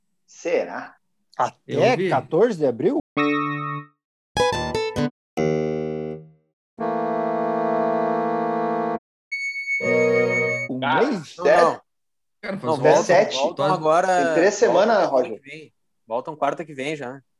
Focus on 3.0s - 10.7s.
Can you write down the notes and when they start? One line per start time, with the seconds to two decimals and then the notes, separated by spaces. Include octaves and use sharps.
3.17 D3 C#6 D#6 E6 A#6
4.37 B4 G#5
4.53 D#2 A#2 A5
4.75 A4
4.96 D3 G#3 B3
5.38 D#2
6.79 E3 A3 A#3
9.32 C#7
9.82 B2 F#3 A#4 B4 C#5 D#5